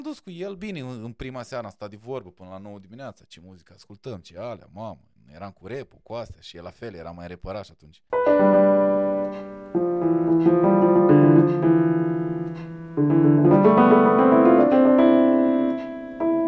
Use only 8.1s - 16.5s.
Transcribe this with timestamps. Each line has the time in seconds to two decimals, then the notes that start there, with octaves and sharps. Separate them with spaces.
8.13 B4
8.26 D4
8.39 G3
8.53 G3
9.75 F3
10.01 E3
10.27 E3
10.46 F3
10.63 G3
10.82 F3
10.95 F3
11.09 D3
11.22 E3
11.36 F3
11.62 E3
12.97 D3
13.10 E3
13.24 D3
13.38 E3
13.44 F3
13.51 G3
13.65 A3
13.77 B3
13.91 A3
14.05 B3
14.18 C4
14.32 E4
14.45 F4
14.58 D4
14.72 C4
14.85 D4
14.98 E4
16.20 E4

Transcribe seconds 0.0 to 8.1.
dus cu el, bine, în prima seară am stat de vorbă până la 9 dimineața, ce muzică ascultăm, ce alea, mamă, eram cu rap cu astea și el la fel, era mai repărat și atunci.